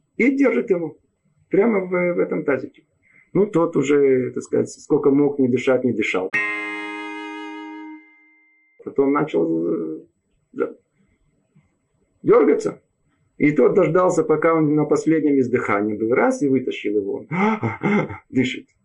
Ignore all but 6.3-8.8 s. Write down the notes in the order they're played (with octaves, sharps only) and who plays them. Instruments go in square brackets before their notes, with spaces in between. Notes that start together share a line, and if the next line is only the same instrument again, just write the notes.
[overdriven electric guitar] D#4 C6 [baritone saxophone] G#4 [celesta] A#6 C#7 E7 [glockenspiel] C7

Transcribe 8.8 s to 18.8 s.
Потом начал да, дергаться. И тот дождался, пока он на последнем издыхании был. Раз и вытащил его. Дышит.